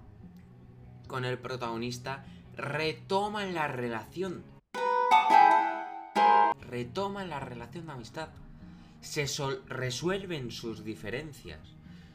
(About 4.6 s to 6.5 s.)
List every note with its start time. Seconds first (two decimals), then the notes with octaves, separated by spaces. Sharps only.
4.74 B4 A#5
5.11 F#5 A5 D6 D#6
5.30 E4 G#4 A4 G5
5.51 F#5
6.16 E4 G#4 A#4 C5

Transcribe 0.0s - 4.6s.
con el protagonista, retoman la relación,